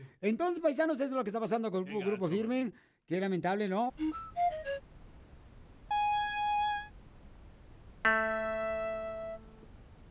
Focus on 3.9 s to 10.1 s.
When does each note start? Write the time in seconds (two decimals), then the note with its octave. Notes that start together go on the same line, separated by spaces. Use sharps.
3.98 D#4
4.12 E6
4.35 F5
4.50 D#5
4.64 C#5
5.91 G#5
8.05 A3 E5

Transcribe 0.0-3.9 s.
Entonces, paisanos, eso es lo que está pasando con el grupo, Grupo Firme. Qué lamentable, ¿no?